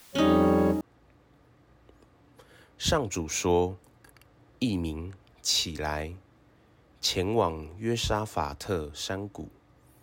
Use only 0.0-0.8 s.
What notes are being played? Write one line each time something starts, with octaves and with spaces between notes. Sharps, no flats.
F2 G3 C#4 D#4 C#5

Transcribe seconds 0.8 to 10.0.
上主说：“异民起来。”前往约沙法特山谷，